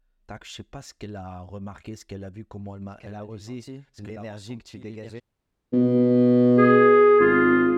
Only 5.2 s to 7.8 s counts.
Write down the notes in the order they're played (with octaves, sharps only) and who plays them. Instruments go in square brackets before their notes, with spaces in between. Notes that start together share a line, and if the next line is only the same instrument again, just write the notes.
[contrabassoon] B2
[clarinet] G#4
[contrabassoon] G#1 [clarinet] F4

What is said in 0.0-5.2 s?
Tac, je sais pas ce qu'elle a remarqué, ce qu'elle a vu, comment elle m'a. Elle a osé. a l'énergie que tu dégageais.